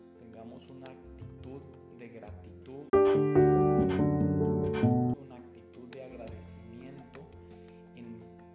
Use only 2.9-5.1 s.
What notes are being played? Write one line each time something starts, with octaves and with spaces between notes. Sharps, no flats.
D4 G4
D3
D2 F#4
G3
F#2
D3
F#2
A3
A3
B2